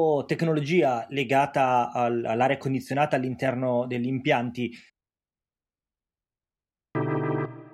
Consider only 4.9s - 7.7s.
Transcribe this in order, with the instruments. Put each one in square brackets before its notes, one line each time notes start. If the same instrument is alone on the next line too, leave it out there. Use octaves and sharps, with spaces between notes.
[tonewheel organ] B2 D3 D#4 E4 G4